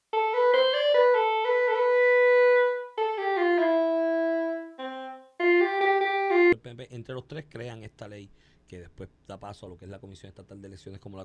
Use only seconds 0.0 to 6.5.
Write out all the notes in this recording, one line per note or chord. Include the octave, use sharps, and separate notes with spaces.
A4
B4
C5
D5
B4
A4
B4
A4
B4
A4
G4
F4
E4
C4
F4
G4
G4
G4
F4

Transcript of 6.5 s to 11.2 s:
el PNP. Entre los tres crean esta ley que después da paso a lo que es la Comisión Estatal de Elecciones como la